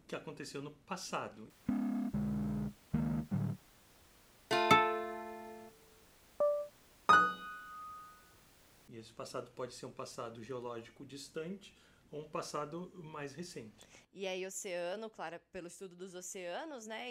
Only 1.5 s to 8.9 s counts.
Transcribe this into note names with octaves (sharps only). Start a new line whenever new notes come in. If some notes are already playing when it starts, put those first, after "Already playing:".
G#3 B3 C#4
B1 D3 G#3
C#2 D#3 G#3 A#3
A2 D3 F#3 G3
A3 F4
A4
D5
D#6 F#6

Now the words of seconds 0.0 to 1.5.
Que aconteceu no passado.